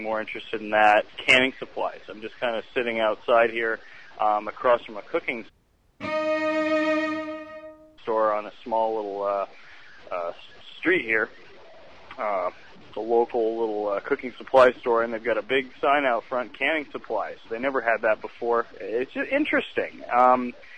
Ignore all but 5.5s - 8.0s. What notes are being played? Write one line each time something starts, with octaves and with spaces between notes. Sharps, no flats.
D#4 D#5